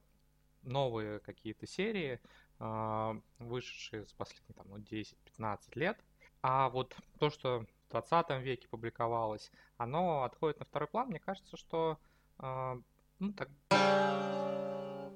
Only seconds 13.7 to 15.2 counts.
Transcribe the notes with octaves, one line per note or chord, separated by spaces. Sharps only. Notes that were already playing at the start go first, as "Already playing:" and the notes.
C#3 G3 C4 D4